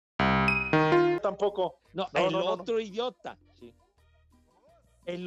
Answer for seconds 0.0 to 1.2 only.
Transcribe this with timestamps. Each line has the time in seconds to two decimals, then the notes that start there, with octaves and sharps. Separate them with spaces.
0.19 C2
0.48 D#7
0.73 D#3
0.92 F4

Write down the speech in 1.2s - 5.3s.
tampoco. No, No, el no, no, no. otro idiota. Sí. El